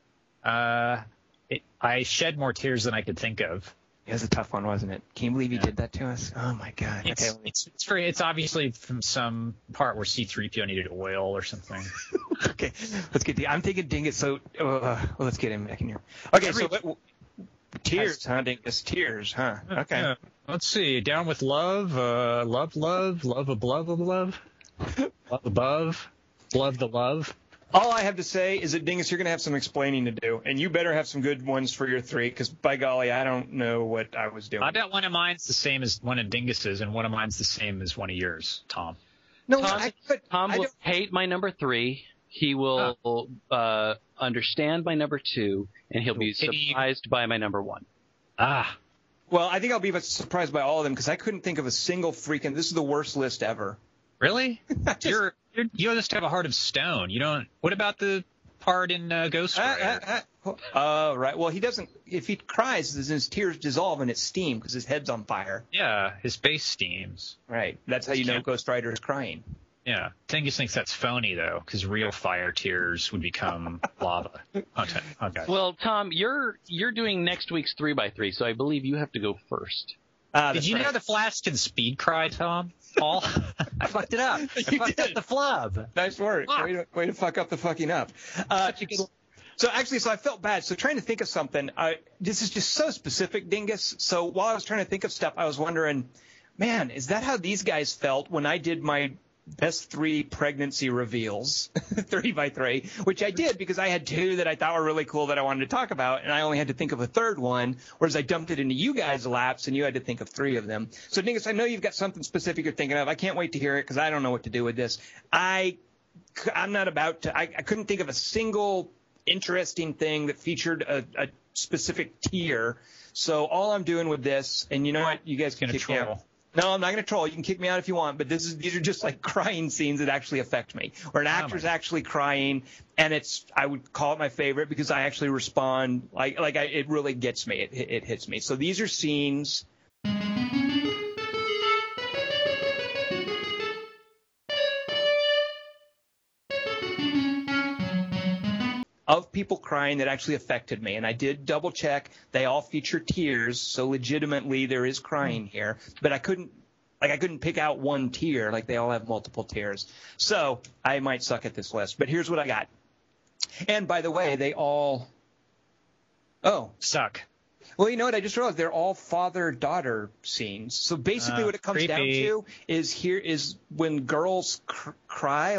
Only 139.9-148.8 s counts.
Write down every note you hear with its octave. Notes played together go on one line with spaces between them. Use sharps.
G#3
G#3
B3
C#4
D4
G#4
A4
A4
G#4
A4
B4
C#5
D5
C#5
C#5
B4
C#5
F#4
G#4
G#4
A4
D5
C#5
D5
C#5
A4
F#4
D4
C#4
C#4
F#3
F#3
G#3
B3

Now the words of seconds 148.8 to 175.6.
of people crying that actually affected me, and I did double check. They all feature tears, so legitimately there is crying hmm. here, but I couldn't. Like I couldn't pick out one tier, like they all have multiple tiers. So I might suck at this list, but here's what I got. And by the way, they all Oh, Suck. well, you know what? I just realized they're all father-daughter scenes. So basically, Uh, what it comes down to is here is when girls cr- cry